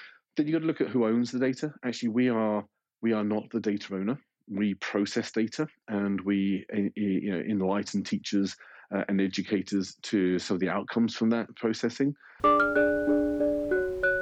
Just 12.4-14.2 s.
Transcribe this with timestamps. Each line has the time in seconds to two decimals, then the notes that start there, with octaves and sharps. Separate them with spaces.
12.44 D4 G#4 D5 D6
12.60 F6
12.76 D4 G#4 D5 F#6
13.07 D4 G#4 D5
13.40 D4 G#4 D5
13.71 F#4 C#5 F#6
14.03 F#4 C#5 F#6